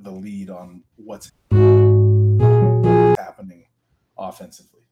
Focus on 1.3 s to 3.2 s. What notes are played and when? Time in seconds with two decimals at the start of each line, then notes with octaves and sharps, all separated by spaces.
1.52 G#2 F#4
2.40 A#2 G#4
2.62 F#3
2.84 F3 G#4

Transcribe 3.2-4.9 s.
happening offensively.